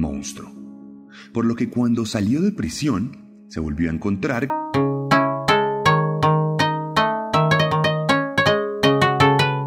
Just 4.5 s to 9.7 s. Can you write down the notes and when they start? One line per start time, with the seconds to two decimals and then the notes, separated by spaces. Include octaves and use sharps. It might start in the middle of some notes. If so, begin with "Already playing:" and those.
Already playing: D#4
4.74 C#3
5.11 C#4 E4
5.48 G#3 A4
5.85 D#3 C#5
6.23 D#3
6.59 D#4 D#5
6.96 A3 D#5
7.33 D#3 E5
7.51 C#5
7.59 D#5
7.71 D#3
7.84 D#5
8.09 C#4 C#5
8.38 C#5
8.46 G#3 D#5
8.83 C#3 D#5
9.01 F#4
9.20 C#3 A4
9.39 B4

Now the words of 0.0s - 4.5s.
monstruo. Por lo que cuando salió de prisión, se volvió a encontrar